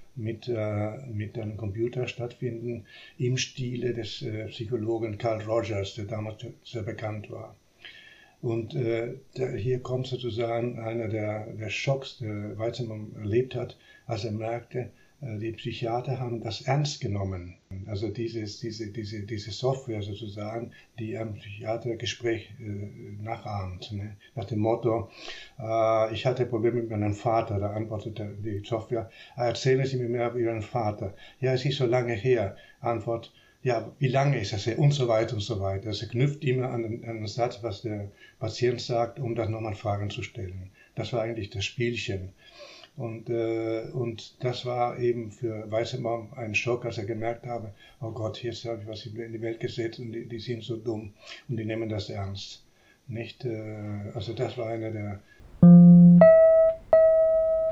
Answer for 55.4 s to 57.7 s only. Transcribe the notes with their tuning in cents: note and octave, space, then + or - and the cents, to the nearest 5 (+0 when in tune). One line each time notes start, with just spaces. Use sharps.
F3 -5
E5 -30
E5 -40